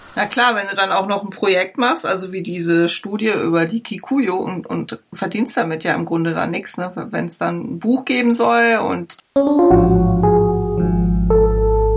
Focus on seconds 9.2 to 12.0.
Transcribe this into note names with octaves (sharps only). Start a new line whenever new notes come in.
C#4
D4
F4
A1 G#2 F3 F#4
G#4
G#1 G#2 F3
A4